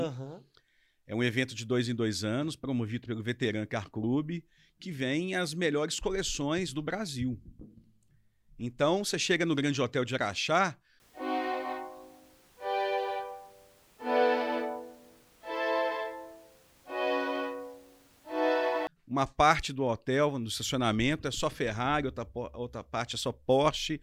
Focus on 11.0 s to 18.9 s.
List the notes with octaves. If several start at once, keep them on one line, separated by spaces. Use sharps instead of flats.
C4 D#4 F#4
G4 B4 D5 G5
B3 E4 A4 D5 F#5
E4 A4 C5 E5 A5
C#4 F#4 B4 D#5
D#4 F#4 B4 E5 A5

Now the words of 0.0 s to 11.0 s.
Aham. É um evento de dois em dois anos, promovido pelo Veteran Car Club, que vem as melhores coleções do Brasil. Então, você chega no Grande Hotel de Araxá,